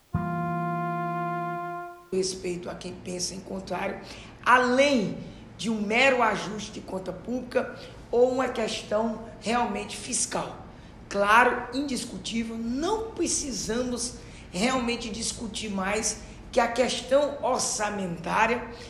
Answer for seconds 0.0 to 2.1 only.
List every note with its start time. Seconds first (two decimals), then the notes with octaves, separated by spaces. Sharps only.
0.14 E3 G3 A#3 F4